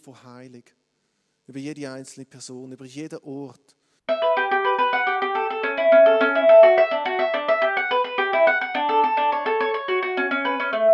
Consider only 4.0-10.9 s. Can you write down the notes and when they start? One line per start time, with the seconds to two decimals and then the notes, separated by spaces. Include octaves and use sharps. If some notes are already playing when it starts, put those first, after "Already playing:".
4.09 E5
4.22 B4
4.37 G4
4.51 G4
4.65 B4
4.78 B4
4.93 F#5
5.07 G4
5.22 G4
5.35 A4
5.50 A4
5.63 C#4
5.78 E4
5.92 C#4
6.06 A4
6.21 C#4
6.35 E4
6.49 A4
6.63 F#4
6.78 E5
6.91 D4
7.05 F#4
7.19 E5
7.34 D4
7.48 E5
7.62 G4
7.77 F#5
7.91 B4
8.04 B4
8.18 G4
8.33 E4
8.47 F#5
8.61 F#5
8.75 D4
8.89 A4
9.04 A4
9.17 D4
9.32 C#5
9.46 A4
9.60 C#5
9.74 C#5
9.88 F#4
10.02 F#4
10.17 C#4
10.31 C#4
10.45 B4
10.60 C#4
10.73 A3